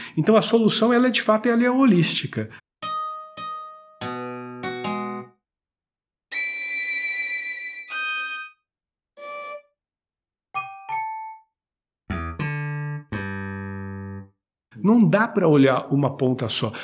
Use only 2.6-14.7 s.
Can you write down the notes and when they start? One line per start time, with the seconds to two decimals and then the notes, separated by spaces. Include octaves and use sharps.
2.82 D#5
3.37 D#5
4.01 B2
4.63 F#4
4.84 G#3
6.32 B6 D7
7.89 D#6 G6
9.19 D5
10.54 G5 D6 D#7
10.89 A5 C#7
12.10 E2
12.39 D3
13.12 G2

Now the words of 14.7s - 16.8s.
Não dá para olhar uma ponta só.